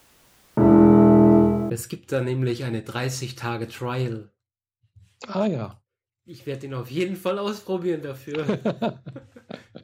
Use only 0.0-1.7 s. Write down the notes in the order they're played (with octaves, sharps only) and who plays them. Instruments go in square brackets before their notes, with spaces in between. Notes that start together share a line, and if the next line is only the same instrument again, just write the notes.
[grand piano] E1 [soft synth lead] E4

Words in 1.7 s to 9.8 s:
Es gibt da nämlich eine 30-Tage-Trial. Ah ja. Ich werde ihn auf jeden Fall ausprobieren dafür.